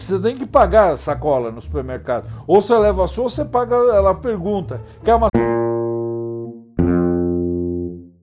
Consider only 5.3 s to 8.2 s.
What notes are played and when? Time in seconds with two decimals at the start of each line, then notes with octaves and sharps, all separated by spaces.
5.35 A#2
6.79 F2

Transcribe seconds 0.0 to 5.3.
você tem que pagar a sacola no supermercado. Ou você leva a sua, ou você paga. Ela pergunta: quer uma